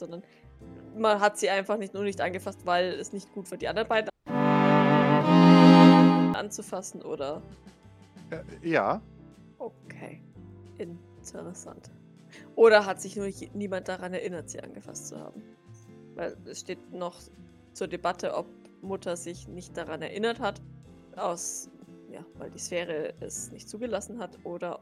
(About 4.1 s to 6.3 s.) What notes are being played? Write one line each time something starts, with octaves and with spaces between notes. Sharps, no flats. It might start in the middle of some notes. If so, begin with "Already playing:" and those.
D3 G3 B3
F3 C4 D#4 G#4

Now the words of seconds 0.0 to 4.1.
sondern man hat sie einfach nicht nur nicht angefasst, weil es nicht gut war, die anderen beiden